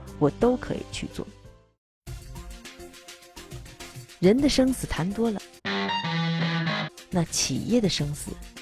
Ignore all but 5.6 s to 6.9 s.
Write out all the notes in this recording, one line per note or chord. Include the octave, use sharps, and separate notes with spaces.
G2
A#5
E3
D#2 E3
D#3 G#3